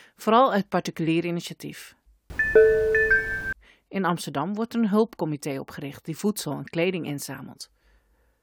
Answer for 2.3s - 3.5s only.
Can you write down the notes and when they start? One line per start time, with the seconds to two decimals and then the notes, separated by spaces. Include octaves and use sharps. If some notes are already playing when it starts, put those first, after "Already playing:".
2.39 A6
2.55 A4
2.95 A6
3.11 G6